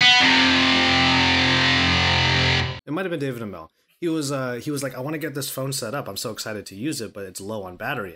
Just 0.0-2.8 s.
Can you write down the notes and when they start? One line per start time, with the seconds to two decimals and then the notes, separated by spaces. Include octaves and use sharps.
0.02 B3
0.21 F2 C3